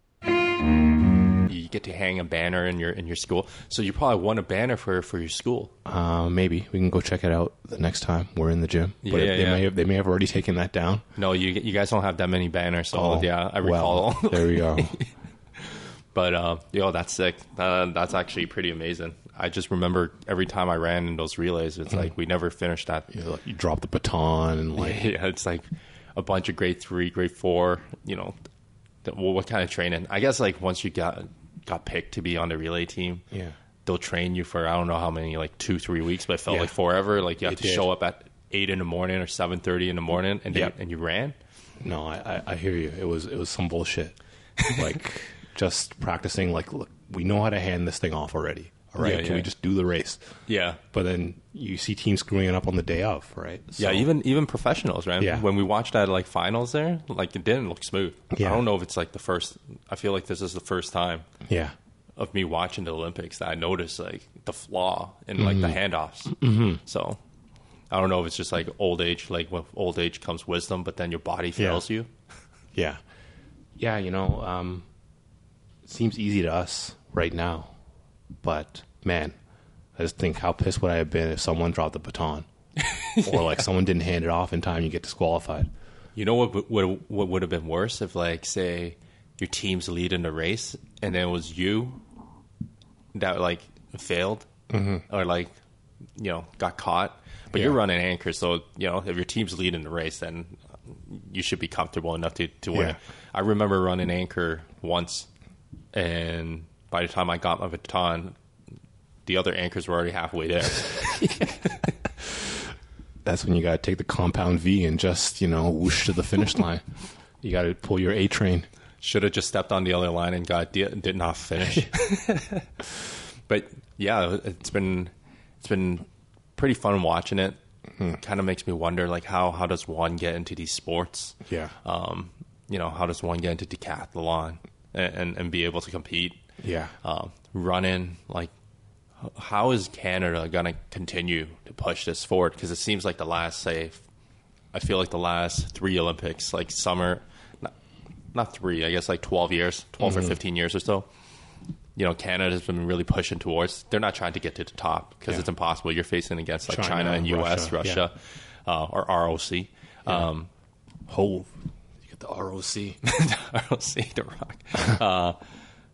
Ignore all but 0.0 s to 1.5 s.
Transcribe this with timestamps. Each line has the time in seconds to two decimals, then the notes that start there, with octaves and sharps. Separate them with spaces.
0.25 F4
0.64 D#2
0.99 F#2